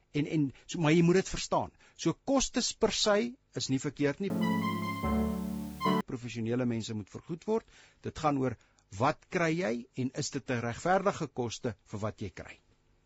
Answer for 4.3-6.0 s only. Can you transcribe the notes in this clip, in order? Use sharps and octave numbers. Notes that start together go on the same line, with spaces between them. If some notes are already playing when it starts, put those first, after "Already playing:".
Already playing: G#2 F3 A3 C#4
B5
C6
C6
D2 D3 F#3 A3
C6
D3 F#3 A3 B5